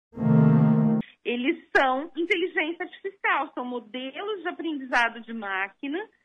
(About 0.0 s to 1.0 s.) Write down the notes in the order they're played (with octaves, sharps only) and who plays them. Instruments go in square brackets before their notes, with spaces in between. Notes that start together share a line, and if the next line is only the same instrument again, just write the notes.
[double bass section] C3 D#3 F3 A3 A#3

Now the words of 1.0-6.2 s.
eles são inteligência artificial, são modelos de aprendizado de máquina